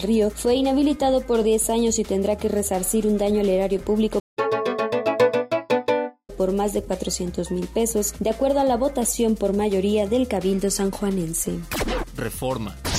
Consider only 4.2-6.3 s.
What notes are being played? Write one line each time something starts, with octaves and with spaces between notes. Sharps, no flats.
A3 C#4
A3 C#4
G3 B3
A3 C#4
B3 D4
C#4 E4
B3 D4
B3 D4
C#4 E4
B3 D4
B3 D4